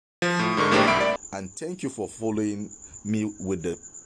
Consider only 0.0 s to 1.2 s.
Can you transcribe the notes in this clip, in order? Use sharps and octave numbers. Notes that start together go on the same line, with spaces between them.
F3
A2
G#2 D3 A#4 C#6
A#1 A2 A#3 D4 G4 C5
C2 E5 B5 D7
D5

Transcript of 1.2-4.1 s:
and thank you for following me with the